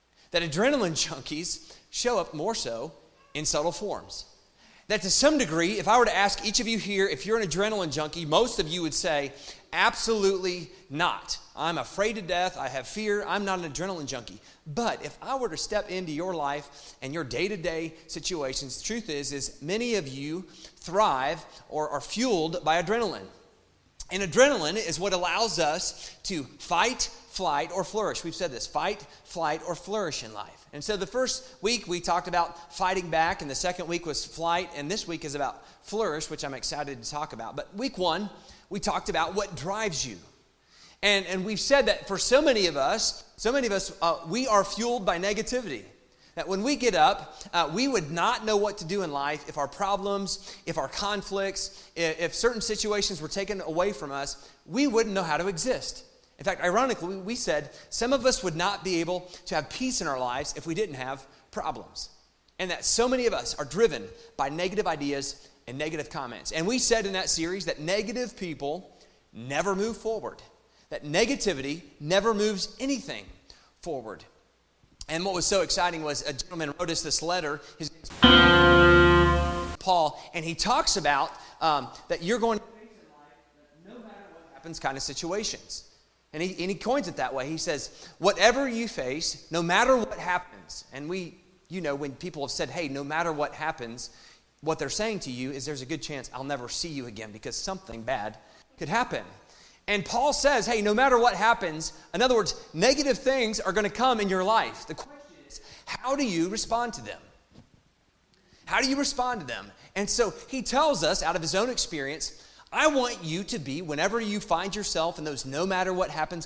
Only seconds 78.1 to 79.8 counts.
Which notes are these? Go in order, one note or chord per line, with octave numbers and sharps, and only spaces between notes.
D2 F3 B3 C#4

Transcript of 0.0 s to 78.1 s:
That adrenaline junkies show up more so in subtle forms that to some degree, if I were to ask each of you here, if you're an adrenaline junkie, most of you would say, absolutely not. I'm afraid to death. I have fear. I'm not an adrenaline junkie. But if I were to step into your life and your day to day situations, the truth is, is many of you thrive or are fueled by adrenaline. And adrenaline is what allows us to fight, flight, or flourish. We've said this fight, flight, or flourish in life. And so the first week we talked about fighting back, and the second week was flight, and this week is about flourish, which I'm excited to talk about. But week one, we talked about what drives you. And, and we've said that for so many of us, so many of us, uh, we are fueled by negativity. That when we get up, uh, we would not know what to do in life if our problems, if our conflicts, if, if certain situations were taken away from us, we wouldn't know how to exist. In fact, ironically, we said some of us would not be able to have peace in our lives if we didn't have problems. And that so many of us are driven by negative ideas and negative comments. And we said in that series that negative people never move forward, that negativity never moves anything forward. And what was so exciting was a gentleman wrote us this letter, his name is